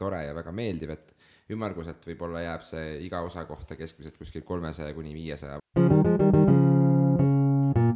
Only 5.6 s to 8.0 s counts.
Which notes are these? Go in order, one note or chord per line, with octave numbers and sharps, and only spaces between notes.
C#3 F3
D#3 G3
F3 G#3
D#3 G3
D#3 G3
C#3 F3
C#3
A#2